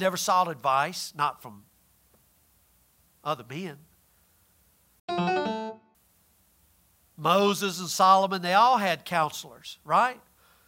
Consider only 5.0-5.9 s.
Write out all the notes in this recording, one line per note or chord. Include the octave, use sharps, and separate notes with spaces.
F4
F3
F#4
D4
A3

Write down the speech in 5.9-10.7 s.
Moses and Solomon, they all had counselors, right?